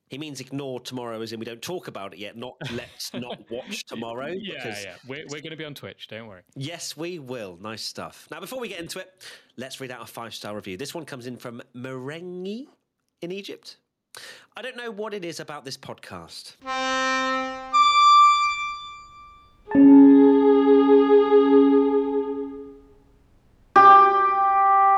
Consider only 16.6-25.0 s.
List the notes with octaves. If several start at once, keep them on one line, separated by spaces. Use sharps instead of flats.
C4
D6
C#4 G#4 A5
G4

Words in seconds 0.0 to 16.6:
He means ignore tomorrow, as in we don't talk about it yet. Not let's not watch tomorrow. Yeah, because yeah. We're, we're going to be on Twitch. Don't worry. Yes, we will. Nice stuff. Now, before we get into it, let's read out a five star review. This one comes in from Merengue in Egypt. I don't know what it is about this podcast.